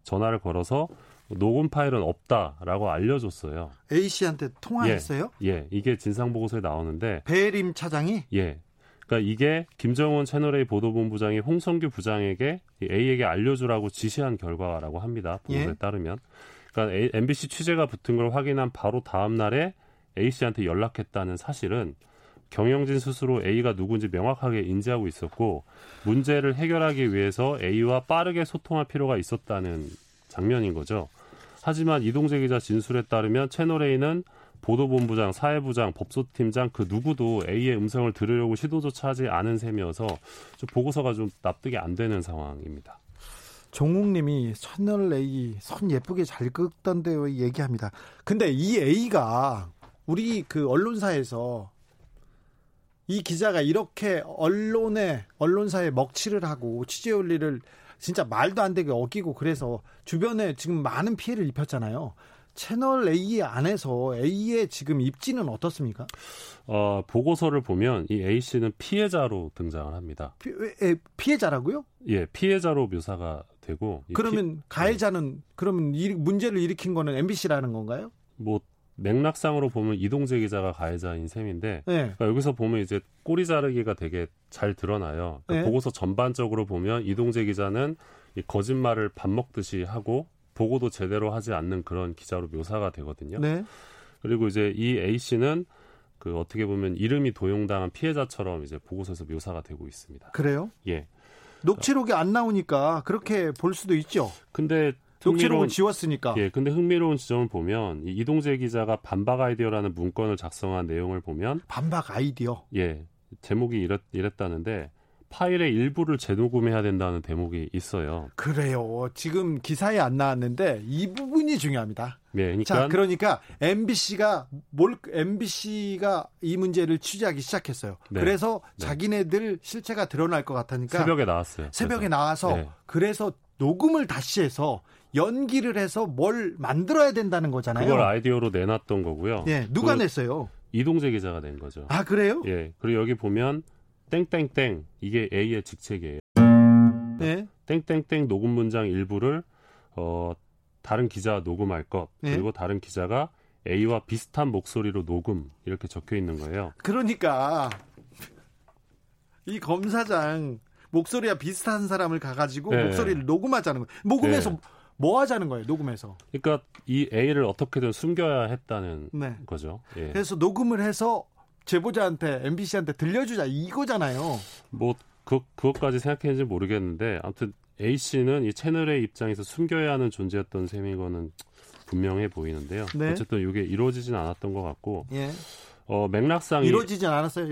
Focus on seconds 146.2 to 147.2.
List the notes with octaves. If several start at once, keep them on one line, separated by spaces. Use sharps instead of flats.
A#2